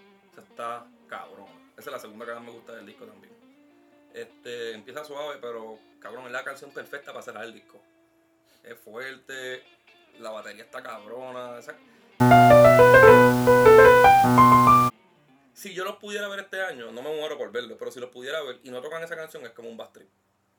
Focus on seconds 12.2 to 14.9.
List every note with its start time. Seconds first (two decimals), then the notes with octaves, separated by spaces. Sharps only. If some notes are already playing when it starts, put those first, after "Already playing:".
Already playing: B2
12.31 F5
12.50 D5
12.64 E5
12.79 B4
12.94 C5
13.03 A4
13.07 B2 B4
13.47 B4
13.66 A4
13.78 C5
13.85 B4
14.04 G5
14.24 B2
14.38 C6
14.52 C6
14.67 D6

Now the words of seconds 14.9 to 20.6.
Si yo los pudiera ver este año, no me muero por verlo, pero si los pudiera ver y no tocan esa canción, es como un bad trip.